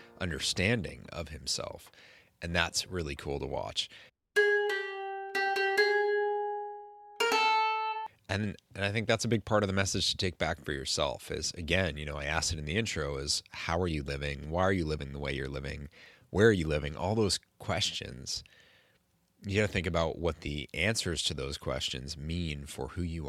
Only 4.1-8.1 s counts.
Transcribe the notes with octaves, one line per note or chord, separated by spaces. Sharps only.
G#4
G4
G4
G4
G#4
A#4
A4